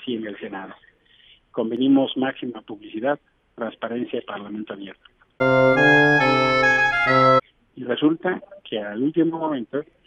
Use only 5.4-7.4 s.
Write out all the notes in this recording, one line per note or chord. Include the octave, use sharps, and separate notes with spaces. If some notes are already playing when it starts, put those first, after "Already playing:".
Already playing: C3 F5
D3 G#5
C3 A4
G#5
G#5
F5
C3 E5